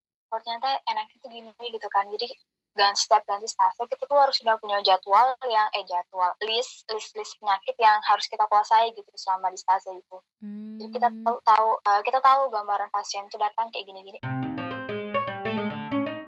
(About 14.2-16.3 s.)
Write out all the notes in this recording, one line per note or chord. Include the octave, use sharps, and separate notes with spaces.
C3
D#2
F3
C4
G#3
C#5
G3
A3
G#3
D3
C#4
D#4